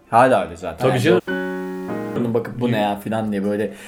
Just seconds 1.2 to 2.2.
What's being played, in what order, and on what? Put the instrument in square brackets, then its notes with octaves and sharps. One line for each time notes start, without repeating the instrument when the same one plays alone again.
[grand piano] F#3 C#4 F#6
A#2 G#3 D#4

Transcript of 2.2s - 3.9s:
Jordan bakıp bu ne ya falan diye böyle